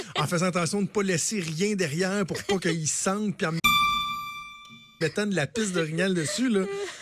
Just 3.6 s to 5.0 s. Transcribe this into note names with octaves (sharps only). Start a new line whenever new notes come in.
D6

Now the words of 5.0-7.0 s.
mettant de la piste d'orignal dessus, là.